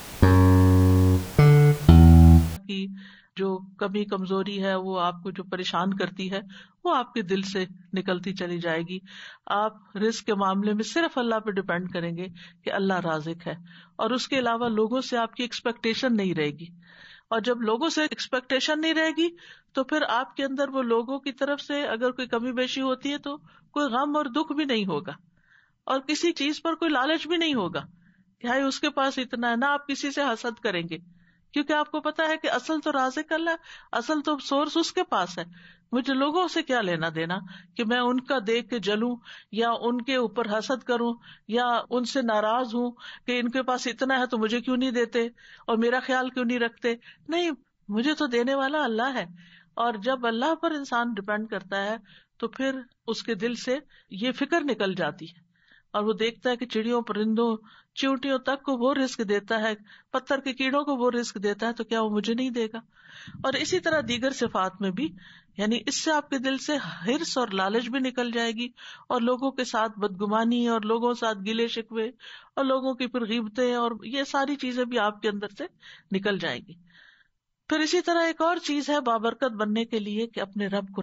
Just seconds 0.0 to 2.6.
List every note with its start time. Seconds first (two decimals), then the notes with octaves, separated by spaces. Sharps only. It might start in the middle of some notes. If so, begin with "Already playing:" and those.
0.22 F#2
1.39 D3
1.88 E2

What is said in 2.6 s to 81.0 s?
کی جو کمی کمزوری ہے، وہ آپ کو جو پریشان کرتی ہے، وہ آپ کے دل سے نکلتی چلی جائے گی۔ آپ رسک کے معاملے میں صرف اللہ پہ ڈپینڈ کریں گے کہ اللہ رازق ہے۔ اور اس کے علاوہ لوگوں سے آپ کی ایکسپیکٹیشن نہیں رہے گی۔ اور جب لوگوں سے ایکسپیکٹیشن نہیں رہے گی، تو پھر آپ کے اندر وہ لوگوں کی طرف سے اگر کوئی کمی بیشی ہوتی ہے تو کوئی غم اور دکھ بھی نہیں ہوگا۔ اور کسی چیز پر کوئی لالچ بھی نہیں ہوگا۔ کہ اس کے پاس اتنا ہے، نہ آپ کسی سے حسد کریں گے۔ کیونکہ آپ کو پتا ہے کہ اصل تو راز کل ہے اصل تو سورس اس کے پاس ہے۔ مجھے لوگوں سے کیا لینا دینا کہ میں ان کا دیکھ کے جلوں، یا ان کے اوپر حسد کروں، یا ان سے ناراض ہوں کہ ان کے پاس اتنا ہے تو مجھے کیوں نہیں دیتے؟ اور میرا خیال کیوں نہیں رکھتے؟ نہیں، مجھے تو دینے والا اللہ ہے۔ اور جب اللہ پر انسان ڈپینڈ کرتا ہے، تو پھر اس کے دل سے یہ فکر نکل جاتی ہے۔ اور وہ دیکھتا ہے کہ چڑیوں، پرندوں چیوٹیوں تک کو وہ رسک دیتا ہے، پتھر کے کیڑوں کو وہ رسک دیتا ہے، تو کیا وہ مجھے نہیں دے گا؟ اور اسی طرح دیگر صفات میں بھی یعنی اس سے آپ کے دل سے ہرس اور لالچ بھی نکل جائے گی، اور لوگوں کے ساتھ بدگمانی اور لوگوں ساتھ گلے شکوے اور لوگوں کی پھر غیبتیں اور یہ ساری چیزیں بھی آپ کے اندر سے نکل جائیں گی۔ پھر اسی طرح ایک اور چیز ہے بابرکت بننے کے لیے کہ اپنے رب کو